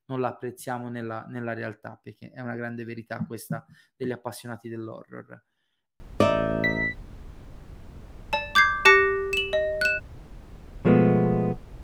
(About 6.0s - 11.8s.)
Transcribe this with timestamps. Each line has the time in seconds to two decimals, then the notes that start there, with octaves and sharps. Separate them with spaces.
6.20 A1 D#4 D5 E5
6.64 B6
8.33 D5 A5
8.55 D6 G6 G#6 C7
8.85 G4 A5 D6 F#6 A#6 C#7
9.33 E7 F#7
9.53 D#5
9.81 F#6 E7
10.85 B2 F3 G#3 A3 B3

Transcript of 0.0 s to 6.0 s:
non la apprezziamo nella, nella realtà, perché è una grande verità questa degli appassionati dell'horror.